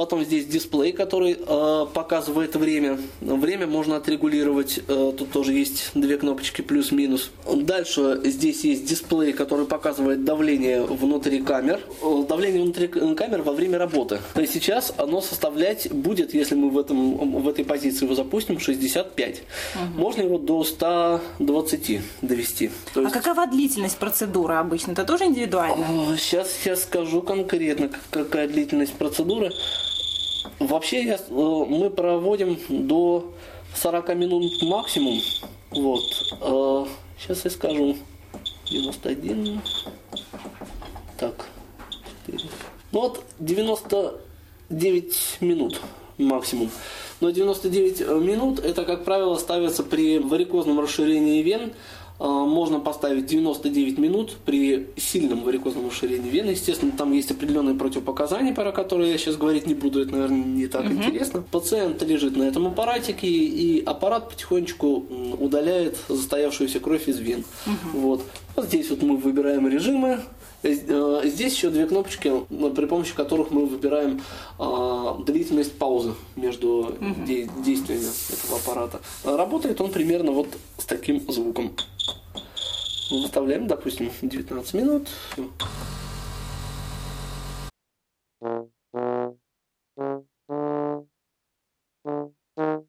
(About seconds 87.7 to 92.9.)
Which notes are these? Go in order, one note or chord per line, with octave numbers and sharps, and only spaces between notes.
A#2
B2
C#3
D3
D3
D#3